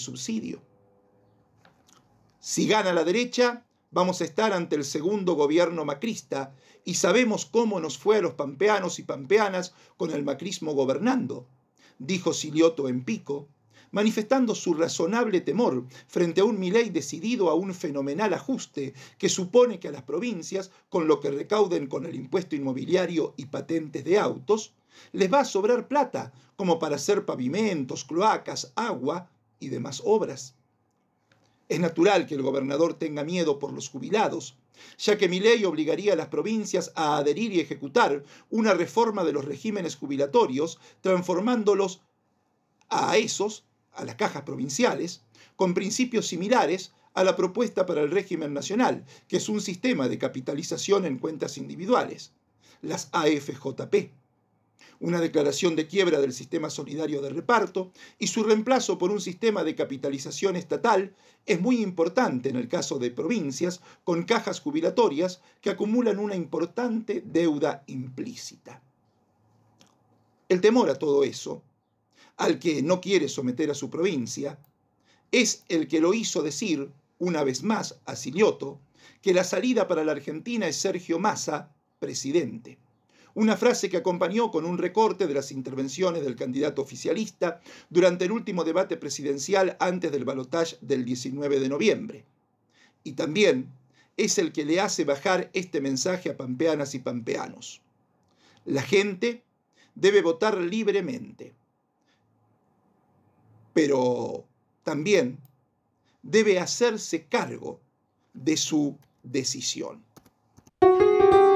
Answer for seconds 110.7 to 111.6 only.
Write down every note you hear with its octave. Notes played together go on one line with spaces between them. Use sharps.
F#4
G#4
G4
G4